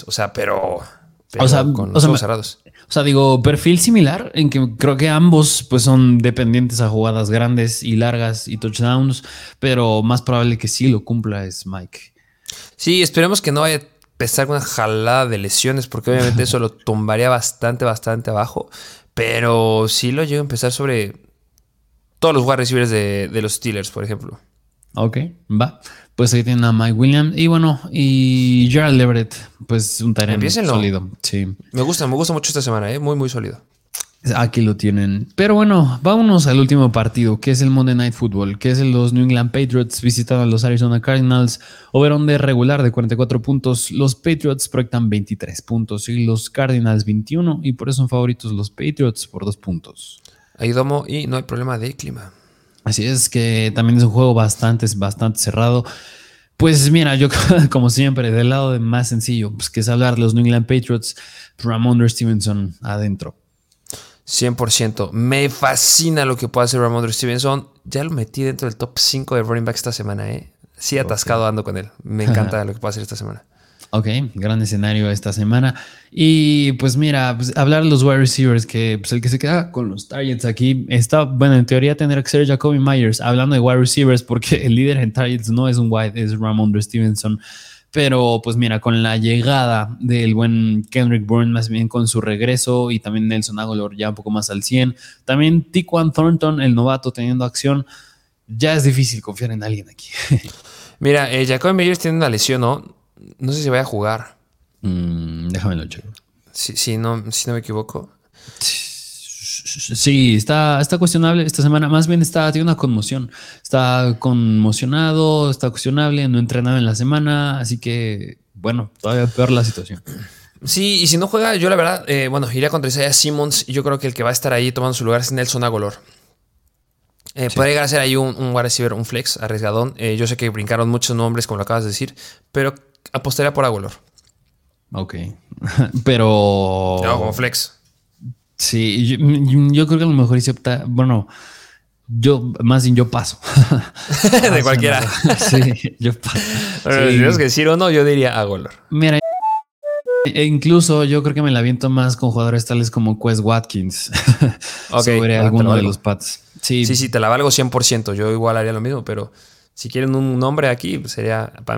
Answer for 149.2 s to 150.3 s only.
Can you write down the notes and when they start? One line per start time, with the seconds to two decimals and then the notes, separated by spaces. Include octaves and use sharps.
149.22 E5
149.33 F#5
149.41 A5
149.84 D5
150.07 B4